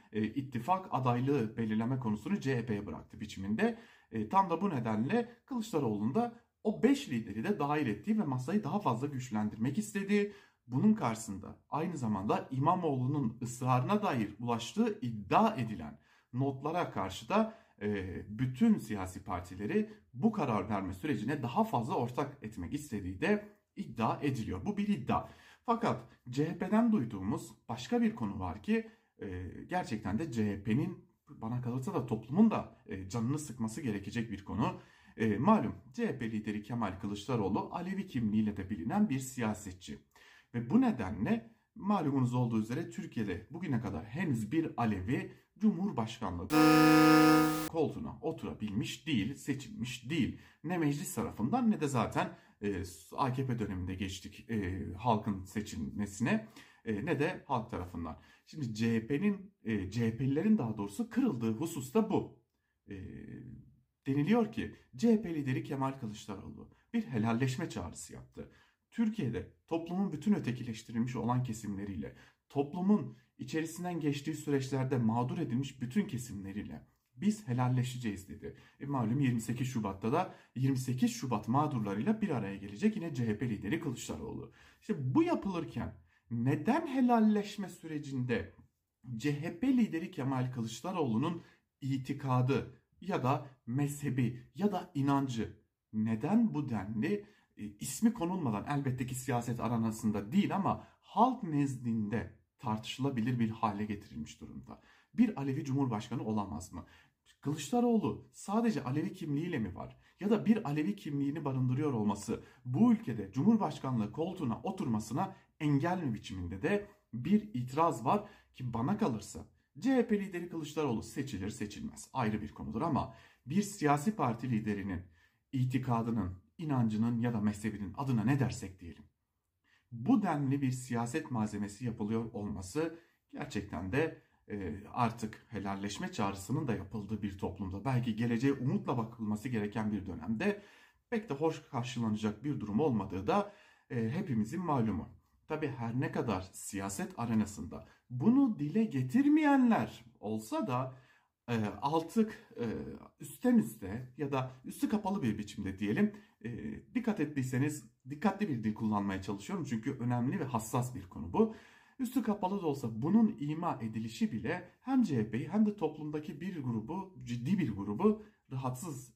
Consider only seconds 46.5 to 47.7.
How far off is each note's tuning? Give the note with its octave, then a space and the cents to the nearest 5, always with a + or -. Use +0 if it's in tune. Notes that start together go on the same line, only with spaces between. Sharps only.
D#3 +0 B3 +10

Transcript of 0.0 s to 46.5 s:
E, ittifak adaylığı belirleme konusunu CHP'ye bıraktı biçiminde. E, tam da bu nedenle Kılıçdaroğlu'nun da o 5 lideri de dahil ettiği ve masayı daha fazla güçlendirmek istediği, bunun karşısında aynı zamanda İmamoğlu'nun ısrarına dair ulaştığı iddia edilen notlara karşı da e, bütün siyasi partileri bu karar verme sürecine daha fazla ortak etmek istediği de iddia ediliyor. Bu bir iddia. Fakat CHP'den duyduğumuz başka bir konu var ki e, gerçekten de CHP'nin bana kalırsa da toplumun da e, canını sıkması gerekecek bir konu. Malum CHP lideri Kemal Kılıçdaroğlu Alevi kimliğiyle de bilinen bir siyasetçi. Ve bu nedenle malumunuz olduğu üzere Türkiye'de bugüne kadar henüz bir Alevi Cumhurbaşkanlığı